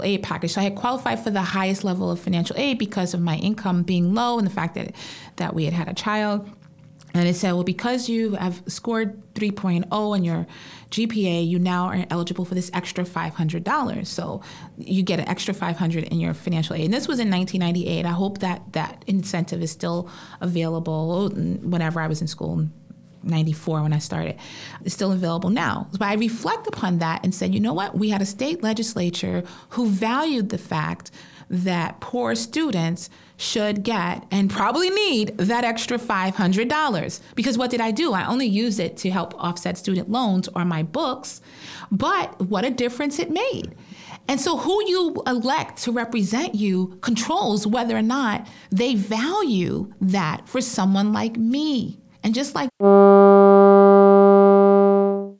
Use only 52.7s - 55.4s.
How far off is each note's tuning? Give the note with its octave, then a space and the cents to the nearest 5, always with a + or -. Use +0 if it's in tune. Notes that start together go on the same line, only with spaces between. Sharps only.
G3 +20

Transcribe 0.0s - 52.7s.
aid package. So I had qualified for the highest level of financial aid because of my income being low and the fact that that we had had a child. And it said, well, because you have scored 3.0 on your GPA, you now are eligible for this extra $500. So you get an extra $500 in your financial aid. And this was in 1998. I hope that that incentive is still available whenever I was in school 94 when I started. It's still available now. But I reflect upon that and said, you know what? We had a state legislature who valued the fact that poor students should get and probably need that extra $500. Because what did I do? I only used it to help offset student loans or my books, but what a difference it made. And so, who you elect to represent you controls whether or not they value that for someone like me. And just like